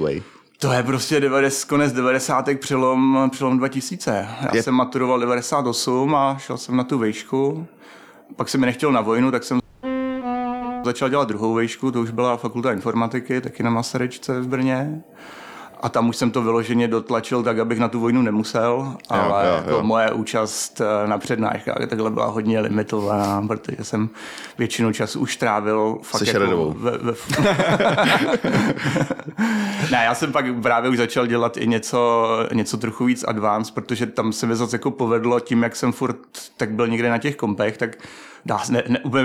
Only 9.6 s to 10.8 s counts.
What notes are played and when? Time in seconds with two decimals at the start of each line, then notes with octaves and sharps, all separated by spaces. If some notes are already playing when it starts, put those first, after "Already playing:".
9.84 C4
10.24 B3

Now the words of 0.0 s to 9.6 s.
way. To je prostě 90, konec 90. přelom, přelom 2000. Já Je- jsem maturoval 98 a šel jsem na tu vejšku. Pak se mi nechtěl na vojnu, tak jsem